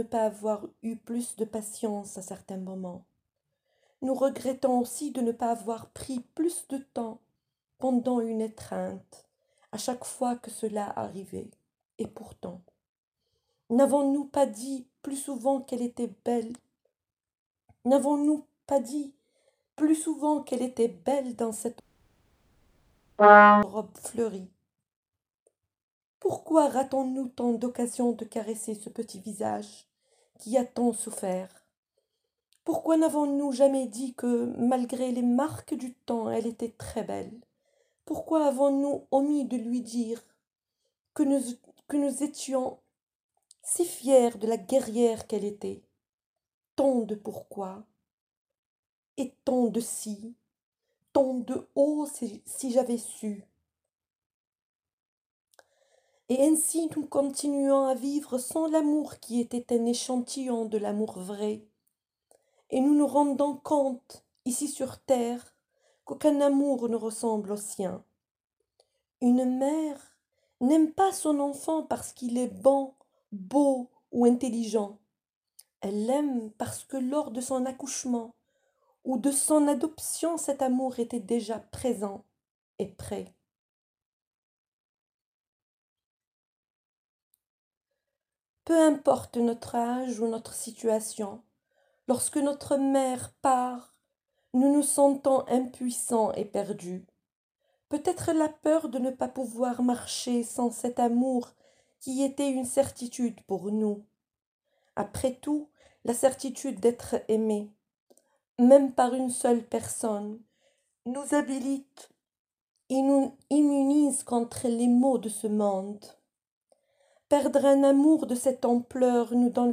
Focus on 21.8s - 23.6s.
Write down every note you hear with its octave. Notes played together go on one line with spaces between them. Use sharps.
G#3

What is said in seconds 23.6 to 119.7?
robe fleurie? Pourquoi ratons-nous tant d'occasions de caresser ce petit visage qui a tant souffert? Pourquoi n'avons-nous jamais dit que, malgré les marques du temps, elle était très belle? Pourquoi avons-nous omis de lui dire que nous, étions si fiers de la guerrière qu'elle était? Tant de pourquoi et tant de si tant de haut si, si j'avais su. Et ainsi nous continuons à vivre sans l'amour qui était un échantillon de l'amour vrai. Et nous nous rendons compte, ici sur terre, qu'aucun amour ne ressemble au sien. Une mère n'aime pas son enfant parce qu'il est bon, beau ou intelligent. Elle l'aime parce que lors de son accouchement, ou de son adoption cet amour était déjà présent et prêt. Peu importe notre âge ou notre situation, lorsque notre mère part, nous nous sentons impuissants et perdus. Peut-être la peur de ne pas pouvoir marcher sans cet amour qui était une certitude pour nous. Après tout, la certitude d'être aimé, même par une seule personne, nous habilite et nous immunise contre les maux de ce monde. Perdre un amour de cette ampleur nous donne